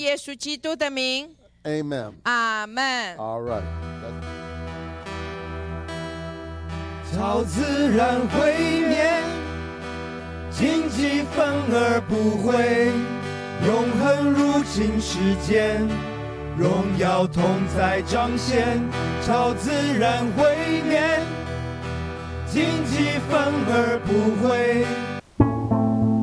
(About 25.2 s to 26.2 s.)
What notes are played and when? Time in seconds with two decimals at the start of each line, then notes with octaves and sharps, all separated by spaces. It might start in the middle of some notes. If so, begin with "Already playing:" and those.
25.40 A2 A#3 C#4
25.71 A2 A3 C4
26.01 A2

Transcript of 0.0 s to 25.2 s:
耶稣基督的名，Amen. 阿门。All right. 超自然会灭，荆棘反而不会，永恒入侵世间，荣耀同在彰显。超自然会灭，荆棘反而不会，